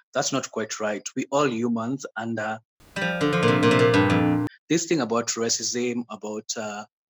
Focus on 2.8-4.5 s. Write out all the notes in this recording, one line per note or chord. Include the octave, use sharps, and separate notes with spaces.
G3
F3
D3
F3
A#2
C3
A#2
C3
A#2
G2
F2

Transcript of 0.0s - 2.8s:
That's not quite right. We all humans, and uh,